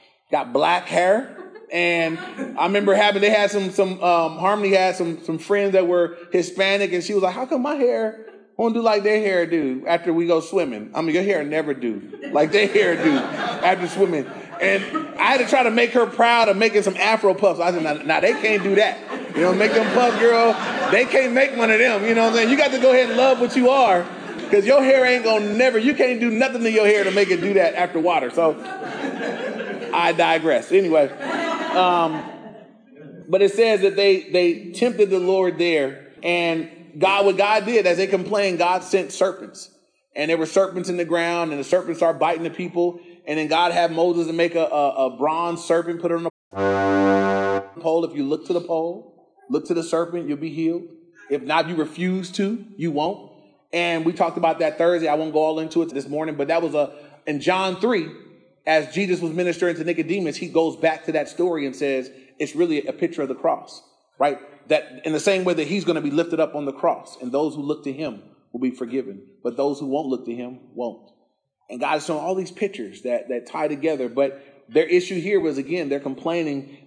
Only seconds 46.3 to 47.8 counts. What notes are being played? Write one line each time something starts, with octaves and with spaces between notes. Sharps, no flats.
G2